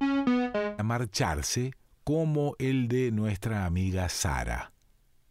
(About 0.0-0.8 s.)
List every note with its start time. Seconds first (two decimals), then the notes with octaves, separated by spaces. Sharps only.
0.01 C#4
0.27 B3
0.54 G#3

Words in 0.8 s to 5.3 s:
a marcharse, como el de nuestra amiga Sara.